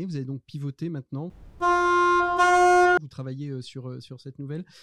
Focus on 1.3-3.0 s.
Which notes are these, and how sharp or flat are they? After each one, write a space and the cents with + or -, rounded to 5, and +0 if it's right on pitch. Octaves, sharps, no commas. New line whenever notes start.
F4 +15
F4 +45